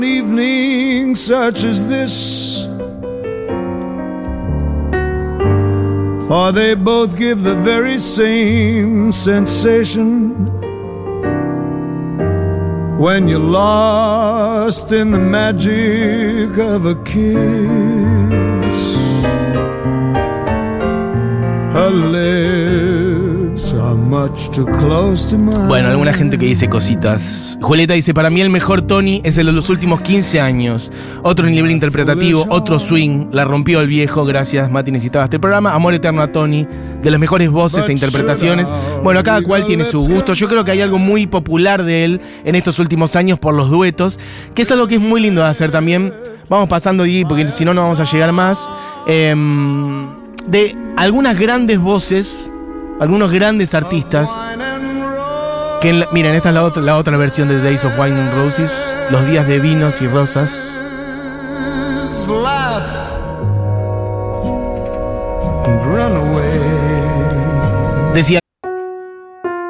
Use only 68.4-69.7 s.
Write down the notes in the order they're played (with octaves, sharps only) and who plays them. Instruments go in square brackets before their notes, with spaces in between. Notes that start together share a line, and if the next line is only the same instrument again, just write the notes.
[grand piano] F#4
F4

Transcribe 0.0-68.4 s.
evening such as this. For they both give the very same sensation when you're lost in the magic of a kiss. Her lips are much too close to mine. Bueno, alguna gente que dice cositas. Julieta dice, para mí el mejor Tony es el de los últimos 15 años. Otro nivel interpretativo, otro swing. La rompió el viejo, gracias Mati, necesitaba este programa. Amor eterno a Tony. De las mejores voces e interpretaciones. Bueno, cada cual tiene su gusto. Yo creo que hay algo muy popular de él en estos últimos años por los duetos, que es algo que es muy lindo de hacer también. Vamos pasando y porque si no, no vamos a llegar más. Em, de algunas grandes voces, algunos grandes artistas. Que la- miren, esta es la otra, la otra versión de Days of Wine and Roses, Los días de vinos y rosas. Decía,